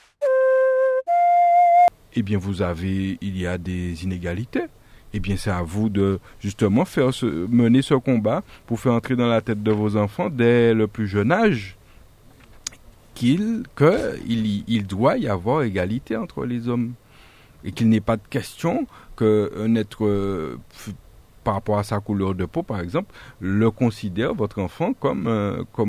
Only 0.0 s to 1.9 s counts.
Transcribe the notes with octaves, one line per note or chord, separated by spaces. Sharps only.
D5
C5
F5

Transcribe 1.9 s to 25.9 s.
eh bien vous avez, il y a des inégalités. Eh bien c'est à vous de justement faire mener ce combat pour faire entrer dans la tête de vos enfants dès le plus jeune âge qu'il qu'il il doit y avoir égalité entre les hommes et qu'il n'est pas de question qu'un être euh, par rapport à sa couleur de peau, par exemple, le considère, votre enfant, comme, euh,